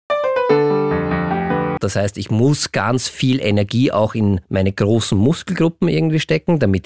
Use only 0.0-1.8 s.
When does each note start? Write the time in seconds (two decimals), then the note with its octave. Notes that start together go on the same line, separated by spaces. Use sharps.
0.10 D5
0.24 C5
0.36 B4
0.49 D3 A4
0.70 G3
0.91 F2
1.11 F2
1.31 D2 G4
1.50 D3 B4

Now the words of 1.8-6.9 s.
Das heißt, ich muss ganz viel Energie auch in meine großen Muskelgruppen irgendwie stecken, damit